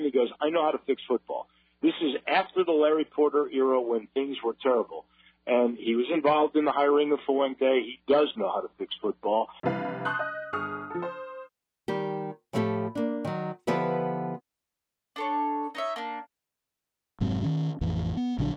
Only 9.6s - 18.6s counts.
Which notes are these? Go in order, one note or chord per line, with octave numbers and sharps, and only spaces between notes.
A#1 C3 E3 G3 B4 F5
A5 C6 C#6 D#6 F#6 G6
D#5
G1 G#4 C#6 D#6 F6
F3 A4
C5
D#3 G3 G4
A2 F3 A3 F4 G4 A4
A#3 D4
D#3 F#3
D3 F3 B3 E4 G4 B4
D4 A4 C#5
D#4 C#5 E5
A#3 D4
F1 G#2 F#3 C4
D#3 C#4
A1 F2 E3
B3
A#1 D3 F#3 D4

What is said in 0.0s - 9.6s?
He goes, "I know how to fix football." This is after the Larry Porter era when things were terrible and he was involved in the hiring of Fuente. He does know how to fix football.